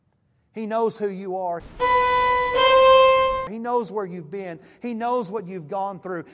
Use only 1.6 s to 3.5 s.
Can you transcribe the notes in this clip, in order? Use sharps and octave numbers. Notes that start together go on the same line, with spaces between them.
B4
C5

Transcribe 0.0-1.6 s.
He knows who you are.